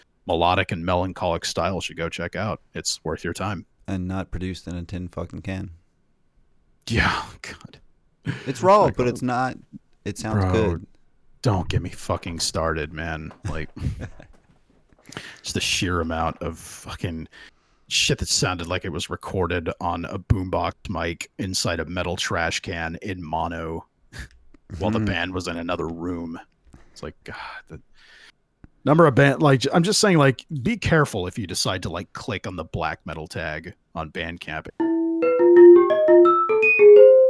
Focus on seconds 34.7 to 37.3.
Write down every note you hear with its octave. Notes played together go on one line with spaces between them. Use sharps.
E4
B4
F4
F4
G4
D#5
F4
E6
A4
D#7
G#4
C5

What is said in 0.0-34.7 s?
melodic and melancholic style should go check out. It's worth your time. And not produced in a tin fucking can. Yeah, God. It's raw, Like, but it's not. It sounds Bro, good. Don't get me fucking started, man. Like just the sheer amount of fucking shit that sounded like it was recorded on a boombox mic inside a metal trash can in mono while the hmm. band was in another room. It's like God, the number of band like I'm just saying like be careful if you decide to like click on the black metal tag on Bandcamp.